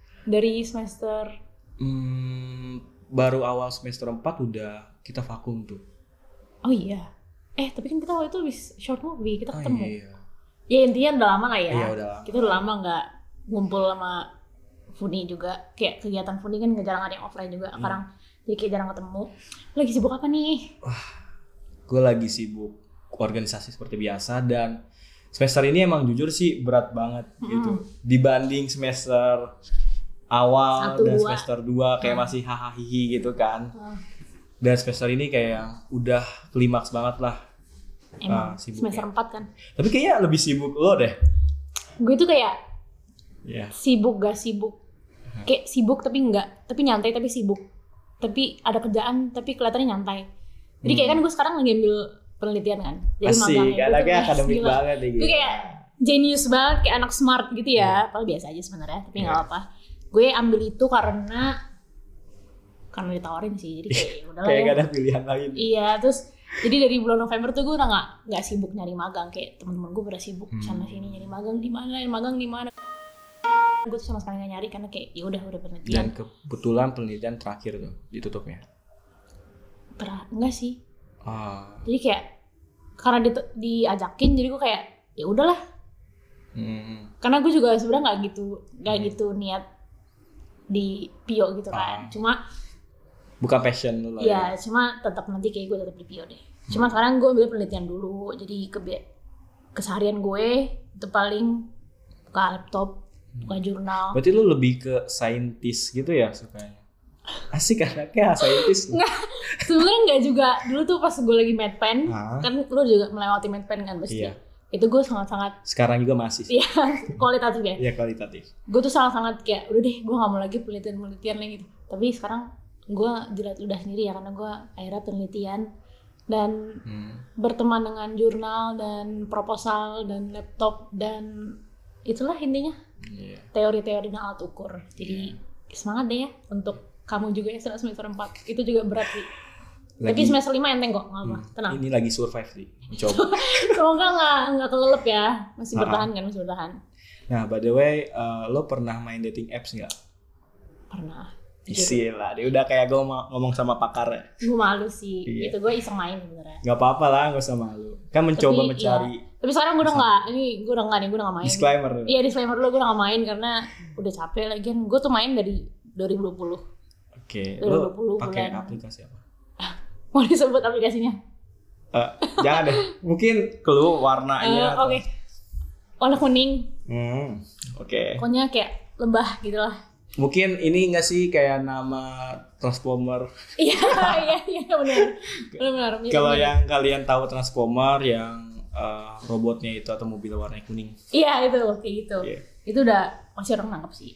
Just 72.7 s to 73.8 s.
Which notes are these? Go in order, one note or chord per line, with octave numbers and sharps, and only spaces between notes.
D#5
A#4